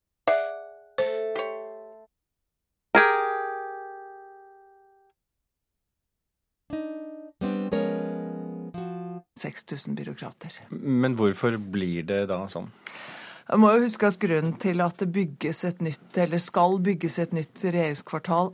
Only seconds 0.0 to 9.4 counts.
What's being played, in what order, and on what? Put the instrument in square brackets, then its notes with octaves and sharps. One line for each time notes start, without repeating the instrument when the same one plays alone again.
[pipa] G#4 D5 F#5 [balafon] E5
[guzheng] A3 [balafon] C5
[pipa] G4 C#5 [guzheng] C6
[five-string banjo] G4 G#4 A#4
[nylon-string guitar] D4 D#4
G3 B3 C4 D4
F3 G#3 B3 C#4 A#4 C#5
F3 F#4